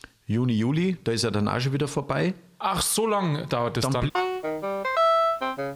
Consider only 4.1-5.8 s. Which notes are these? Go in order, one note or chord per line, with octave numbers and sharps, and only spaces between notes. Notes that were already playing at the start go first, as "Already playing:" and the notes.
F#4
D#3
G3
C5
E5
C4
C#3